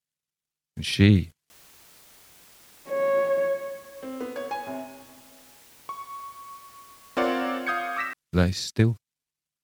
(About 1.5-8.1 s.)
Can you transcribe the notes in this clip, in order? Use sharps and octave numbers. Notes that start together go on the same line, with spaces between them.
C#5
C4
B3
C#5
G#5
C3
C#6
C4 F4 A#4 C#5 D5 F#5
F5 D#6 G6 G#6 C#7
D6 E6 A#6 B6 E7